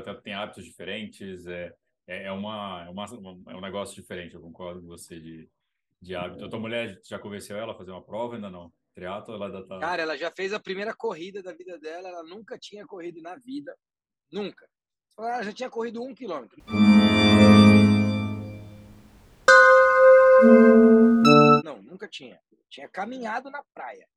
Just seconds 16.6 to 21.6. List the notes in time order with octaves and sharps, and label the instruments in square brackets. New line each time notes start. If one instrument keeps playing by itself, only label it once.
[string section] F2 G#2 A3 D6
[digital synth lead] C5 [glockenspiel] D#6 F#6 G6
[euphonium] A3 [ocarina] A#3
[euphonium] D3 [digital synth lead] E6